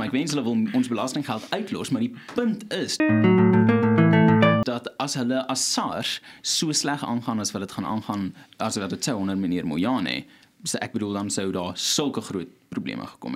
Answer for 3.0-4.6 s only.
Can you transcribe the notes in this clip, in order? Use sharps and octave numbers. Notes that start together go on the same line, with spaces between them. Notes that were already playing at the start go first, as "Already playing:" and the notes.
Already playing: D#4
A2
F#3
A2
A2
A#3
A2
E3
A3
A2
E3 D5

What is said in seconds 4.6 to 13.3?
dat as hulle as SARS so sleg aangaan as wat dit gaan aangaan as wat dit sou onder meneer Moyane, so ek bedoel dan sou daar sulke groot probleme gekom